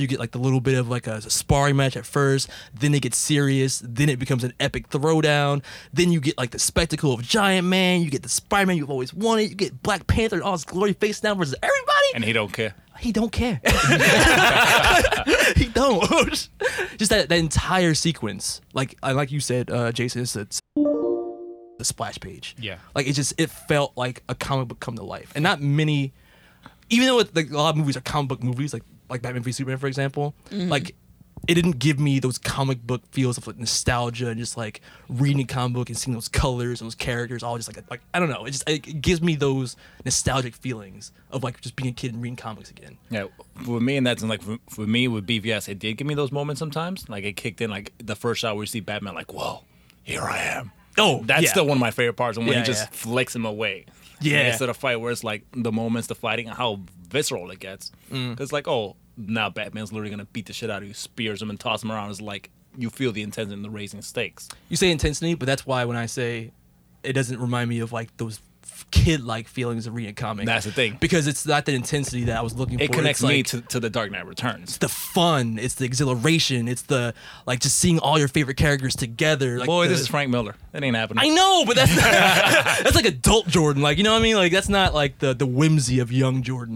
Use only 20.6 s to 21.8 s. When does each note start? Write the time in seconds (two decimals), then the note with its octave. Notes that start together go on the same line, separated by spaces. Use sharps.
20.77 D4
20.85 D5
20.94 A#4
21.02 F4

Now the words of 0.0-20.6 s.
You get like the little bit of like a, a sparring match at first. Then it gets serious. Then it becomes an epic throwdown. Then you get like the spectacle of Giant Man. You get the Spider Man you've always wanted. You get Black Panther in all his glory face down versus everybody. And he don't care. he don't care. he don't. just that, that entire sequence, like I like you said, uh, Jason, it's a, it's